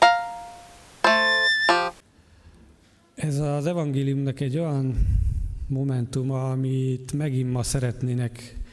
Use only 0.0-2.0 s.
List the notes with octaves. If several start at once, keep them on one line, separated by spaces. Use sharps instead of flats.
F5 A#5
A3 C5 A6
F3 G4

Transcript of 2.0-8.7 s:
Ez az evangéliumnak egy olyan momentum, amit megint ma szeretnének